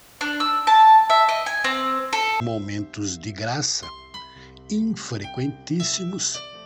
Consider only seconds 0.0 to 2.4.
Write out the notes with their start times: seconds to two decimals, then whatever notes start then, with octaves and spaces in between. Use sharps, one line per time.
0.21 D4
0.40 E6
0.67 A5
1.10 E5
1.29 D#5
1.46 G#5
1.64 C4
2.13 A4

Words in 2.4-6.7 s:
momentos de graça, infrequentíssimos,